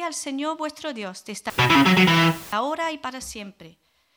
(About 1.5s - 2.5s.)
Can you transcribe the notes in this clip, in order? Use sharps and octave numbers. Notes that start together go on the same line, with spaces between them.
B2
E3
C#3
F#3
F#3
E3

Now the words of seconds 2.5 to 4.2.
ahora y para siempre.